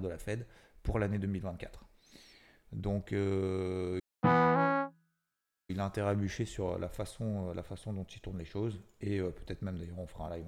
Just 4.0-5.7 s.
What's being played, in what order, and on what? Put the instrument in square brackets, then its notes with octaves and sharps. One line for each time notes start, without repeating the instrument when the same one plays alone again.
[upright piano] E3 [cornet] B3
[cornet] C#4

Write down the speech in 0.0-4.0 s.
de la Fed pour l'année 2024. Donc euh,